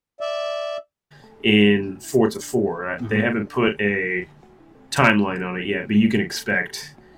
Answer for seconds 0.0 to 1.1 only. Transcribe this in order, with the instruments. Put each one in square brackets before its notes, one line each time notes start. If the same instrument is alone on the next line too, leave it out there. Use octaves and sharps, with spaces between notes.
[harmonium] D5 E5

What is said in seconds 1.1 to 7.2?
in Forza Four. Right? They Mhm. haven't put a timeline on it yet, but you can expect